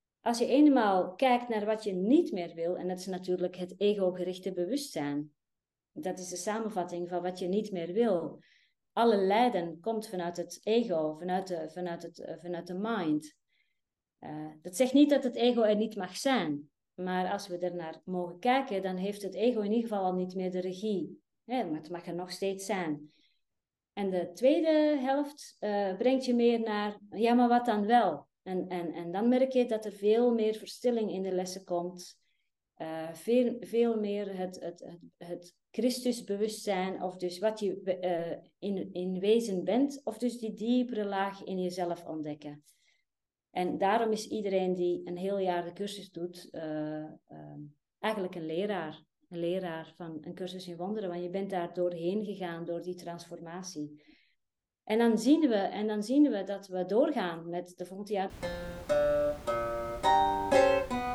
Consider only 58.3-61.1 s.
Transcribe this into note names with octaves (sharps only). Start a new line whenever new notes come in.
F3
D3
A#2
G2 G5 A#5
C#4 G4 A4 C5
B3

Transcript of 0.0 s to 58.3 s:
als je eenmaal kijkt naar wat je niet meer wil, en dat is natuurlijk het ego-gerichte bewustzijn. Dat is de samenvatting van wat je niet meer wil. Alle lijden komt vanuit het ego, vanuit de, vanuit het, vanuit de mind. Uh, dat zegt niet dat het ego er niet mag zijn. Maar als we er naar mogen kijken, dan heeft het ego in ieder geval al niet meer de regie. Maar het mag er nog steeds zijn. En de tweede helft uh, brengt je meer naar, ja, maar wat dan wel? En, en, en dan merk je dat er veel meer verstilling in de lessen komt. Uh, veel, veel meer het, het, het, het Christusbewustzijn, of dus wat je uh, in, in wezen bent, of dus die diepere laag in jezelf ontdekken. En daarom is iedereen die een heel jaar de cursus doet, uh, eigenlijk een leraar. Een leraar van een cursus in wonderen, want je bent daar doorheen gegaan, door die transformatie. En dan zien we, en dan zien we dat we doorgaan met de volgende jaar